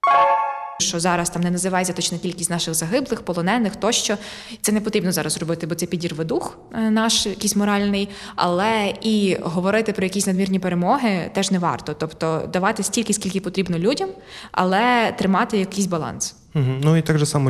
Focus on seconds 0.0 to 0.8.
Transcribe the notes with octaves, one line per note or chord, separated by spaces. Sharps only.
C#5 F5 G#5 A5 C#6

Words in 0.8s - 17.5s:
що зараз там не називається точна кількість наших загиблих, полонених тощо. Це не потрібно зараз робити, бо це підірве дух е, наш якийсь моральний. Але і говорити про якісь надмірні перемоги теж не варто. Тобто давати стільки, скільки потрібно людям, але тримати якийсь баланс. Ну і так же само